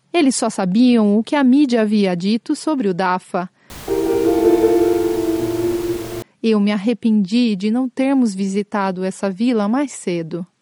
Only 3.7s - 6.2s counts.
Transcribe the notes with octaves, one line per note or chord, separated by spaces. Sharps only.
A2 G4 A#4
G4 A#4
A2
F4 A4
A2
F4 A4
A2 F4 A4
A2
A2
A#2
A#2
A#2